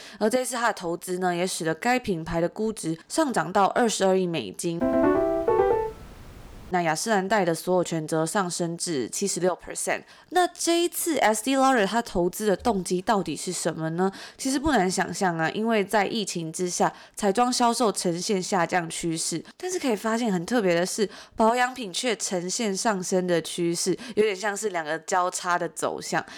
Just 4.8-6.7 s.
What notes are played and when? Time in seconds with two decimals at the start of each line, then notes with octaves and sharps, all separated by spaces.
4.81 C4 E4
4.93 C4 E4
5.03 D4 F#4
5.15 E4 G4
5.47 F#4 A4
5.59 G4 B4
5.70 A4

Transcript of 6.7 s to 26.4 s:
那雅诗兰黛的所有权则上升至七十六 percent。那这一次 S D Lauder 它投资的动机到底是什么呢？其实不难想象啊，因为在疫情之下，彩妆销售呈现下降趋势。但是可以发现很特别的是，保养品却呈现上升的趋势，有点像是两个交叉的走向。